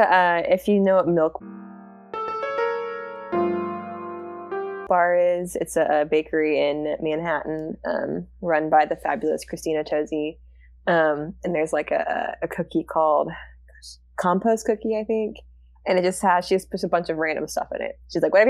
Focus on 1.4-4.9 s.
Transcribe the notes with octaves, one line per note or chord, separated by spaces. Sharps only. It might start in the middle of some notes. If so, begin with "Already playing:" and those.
Already playing: A2 G3 A#3
A4
A4
C#5
A#4
G2 F3 A3 F4
G4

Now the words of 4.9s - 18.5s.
Bar is, it's a, a bakery in Manhattan, um, run by the fabulous Christina Tosi. Um, and there's like a, a cookie called compost cookie, I think, and it just has she just puts a bunch of random stuff in it. She's like, whatever